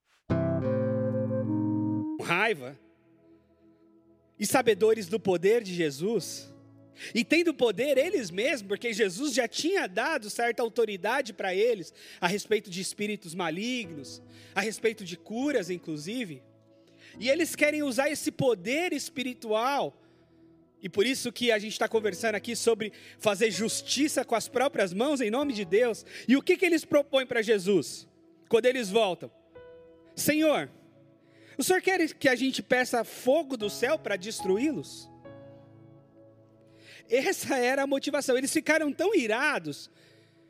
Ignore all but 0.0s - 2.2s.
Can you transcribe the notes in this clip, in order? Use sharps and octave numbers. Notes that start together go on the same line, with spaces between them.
G2 C3 E3 E5
A2 C3 C5
C5
C5
D#4